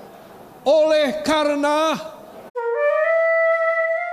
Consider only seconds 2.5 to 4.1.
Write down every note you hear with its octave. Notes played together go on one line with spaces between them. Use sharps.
B4
A#4
D5
D#5
E5
E5
F5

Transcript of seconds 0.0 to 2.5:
oleh karena